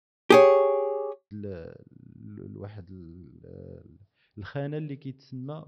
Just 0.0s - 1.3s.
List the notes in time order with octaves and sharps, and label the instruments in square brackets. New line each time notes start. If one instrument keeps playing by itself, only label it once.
[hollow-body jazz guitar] G4 G#4 C#5